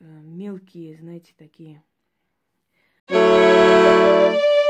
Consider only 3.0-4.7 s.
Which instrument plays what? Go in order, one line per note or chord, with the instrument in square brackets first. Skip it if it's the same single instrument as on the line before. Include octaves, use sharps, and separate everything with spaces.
[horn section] F#3 A3 E4 [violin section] C#5
[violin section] D5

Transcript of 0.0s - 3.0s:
мелкие, знаете, такие